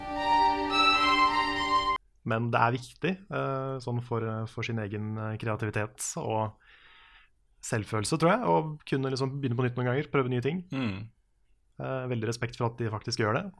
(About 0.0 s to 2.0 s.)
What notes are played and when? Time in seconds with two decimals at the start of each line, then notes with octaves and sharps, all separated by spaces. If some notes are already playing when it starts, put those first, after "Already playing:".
Already playing: D4 G4
0.18 A#5
0.73 E6
1.02 C6
1.30 A#5
1.58 C6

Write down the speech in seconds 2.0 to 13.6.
men det er viktig uh, sånn for, for, sin egen eh, kreativitet og selvfølelse, tror jeg, Og kunne liksom begynne på nytt noen ganger, prøve nye ting. Mm. Eh, veldig respekt for at de faktisk gjør det,